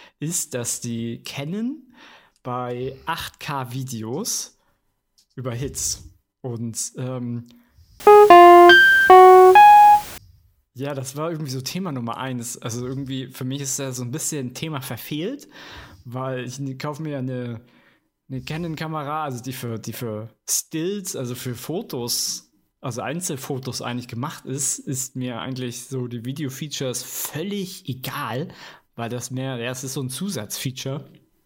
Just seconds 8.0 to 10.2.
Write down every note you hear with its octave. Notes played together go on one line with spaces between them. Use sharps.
G#4
F4
G6
F#4
G#5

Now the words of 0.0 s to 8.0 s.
ist, dass die Canon bei 8K-Videos über Hits und ähm,